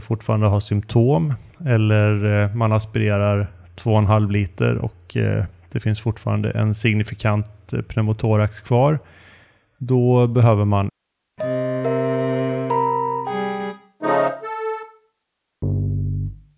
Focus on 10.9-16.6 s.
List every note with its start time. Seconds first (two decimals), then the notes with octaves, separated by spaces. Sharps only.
11.40 C3 D#5
11.85 A#4 E5
12.70 A#4 A#5 B5
13.27 G3 G#4 G5
14.03 C#3 F3 A3 D#4
14.43 A4
15.62 G1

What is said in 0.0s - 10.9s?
fortfarande har symptom eller eh, man aspirerar 2,5 liter och det finns fortfarande en signifikant pneumotorax kvar, då behöver man